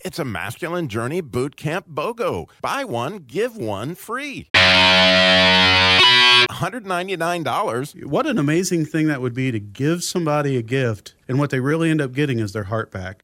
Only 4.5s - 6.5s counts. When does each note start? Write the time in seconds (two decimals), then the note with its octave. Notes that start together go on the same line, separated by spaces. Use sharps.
4.55 F#2
5.99 F#4 B5